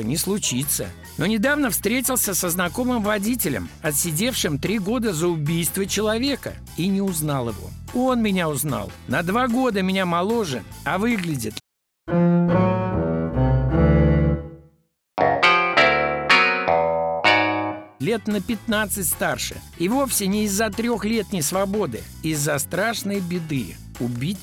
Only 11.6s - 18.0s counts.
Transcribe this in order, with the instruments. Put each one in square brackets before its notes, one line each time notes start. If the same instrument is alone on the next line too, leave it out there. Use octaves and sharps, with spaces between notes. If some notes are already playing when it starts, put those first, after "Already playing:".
[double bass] F3
A2 F#3
E2
B1 C3
D2 E3
[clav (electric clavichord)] C#2 F#2
F3 G4 C5 C#5 F#5 G5
D2 C4 E4 A#4 D5
F#3 B3 C4 A#4 B4 C#5
E2
G#2 F#4 C#5 D5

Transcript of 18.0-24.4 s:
лет на 15 старше. И вовсе не из-за трехлетней свободы, из-за страшной беды убить